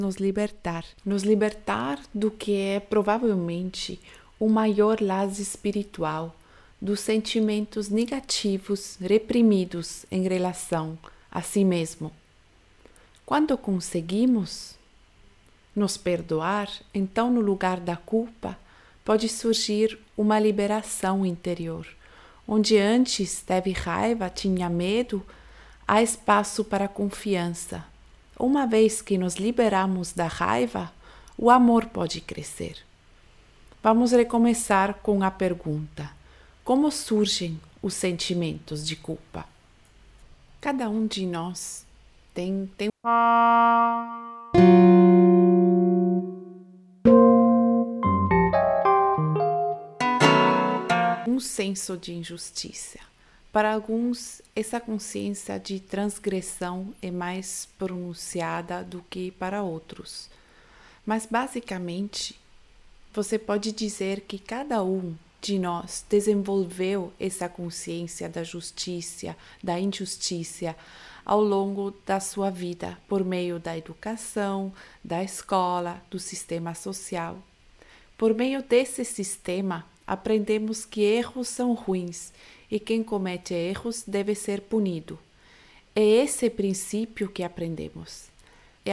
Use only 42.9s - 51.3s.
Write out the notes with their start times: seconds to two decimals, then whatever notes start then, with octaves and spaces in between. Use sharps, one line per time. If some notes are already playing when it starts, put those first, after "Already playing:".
43.06 A#3
44.54 F#3 F4
47.05 A#3 C5
48.03 F#2 G3 C6
48.31 A#1 F3 G4 A5 A#6 C#7
48.53 C#5 D#5 E5 G5 G#5
48.85 G4 G5 C6 D6
49.18 D#3
49.36 G#4 F5
50.00 B3
50.20 D#3 F#3 A3 B3 C#4 A#5
50.89 F3 A#3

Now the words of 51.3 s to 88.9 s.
um senso de injustiça para alguns, essa consciência de transgressão é mais pronunciada do que para outros. Mas, basicamente, você pode dizer que cada um de nós desenvolveu essa consciência da justiça, da injustiça ao longo da sua vida, por meio da educação, da escola, do sistema social. Por meio desse sistema, aprendemos que erros são ruins e quem comete erros deve ser punido. É esse princípio que aprendemos. É